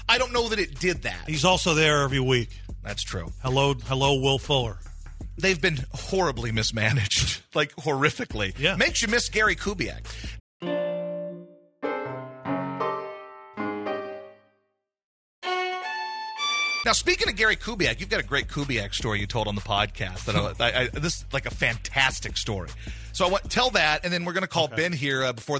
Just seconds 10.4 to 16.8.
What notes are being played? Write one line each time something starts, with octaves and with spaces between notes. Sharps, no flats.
F3 D4
C4 D4 G#4 A4 C5
C3
F#2 C#3 C#4
G4 A4 D#5 C6 D6
G#2 G#3
G4 C#5 D#5 G5
F#4
A5
D6